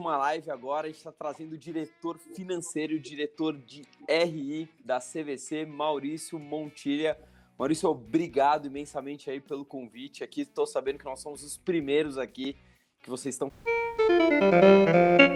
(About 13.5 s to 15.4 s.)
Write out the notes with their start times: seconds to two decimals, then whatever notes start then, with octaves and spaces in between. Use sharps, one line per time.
13.67 A#4
13.99 A4
14.09 F4
14.19 E4
14.30 D4
14.41 G3
14.51 F3
14.62 G3
14.86 E3
14.93 F3
15.19 C#4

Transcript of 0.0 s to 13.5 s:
uma live agora. A gente está trazendo o diretor financeiro, o diretor de RI da CVC, Maurício Montilha. Maurício, obrigado imensamente aí pelo convite aqui. Estou sabendo que nós somos os primeiros aqui que vocês estão